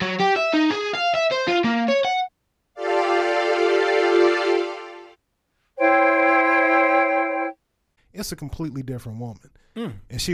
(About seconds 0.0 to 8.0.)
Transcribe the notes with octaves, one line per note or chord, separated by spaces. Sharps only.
F#3
G4
E5
D#4
G#4
F5
E5
C5
F4
A#3
C#5
F#5
F4 G4 A4 D5 F5
E4 C5 C#5 G5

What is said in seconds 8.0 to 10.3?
It's a completely different woman. Hmm. And she